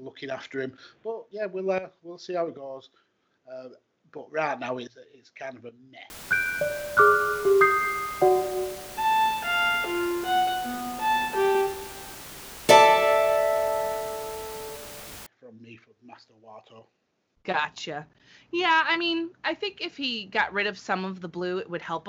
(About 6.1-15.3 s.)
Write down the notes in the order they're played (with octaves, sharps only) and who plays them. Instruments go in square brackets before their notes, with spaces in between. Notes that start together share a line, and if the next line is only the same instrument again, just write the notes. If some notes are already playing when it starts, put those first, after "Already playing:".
[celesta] F#6 G6 D7
D5
G#4 D6 F6 F#6
G4
D#6 G6 C7
F#4 D5 F#5
[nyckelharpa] A5
F5
F4
F#5
B3
A5
G4
[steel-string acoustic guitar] A4 D5 E5 A5